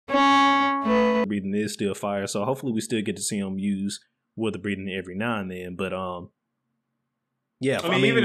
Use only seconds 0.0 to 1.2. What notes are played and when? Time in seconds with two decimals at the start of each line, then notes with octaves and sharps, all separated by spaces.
0.11 C#4
0.83 A3 B4